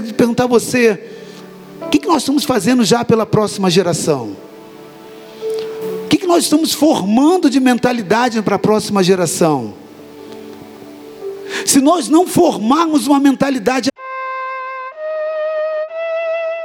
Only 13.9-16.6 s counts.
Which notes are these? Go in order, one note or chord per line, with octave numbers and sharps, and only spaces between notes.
C5
D#5
E5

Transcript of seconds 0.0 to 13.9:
de perguntar a você: o que, que nós estamos fazendo já pela próxima geração? O que, que nós estamos formando de mentalidade para a próxima geração? Se nós não formarmos uma mentalidade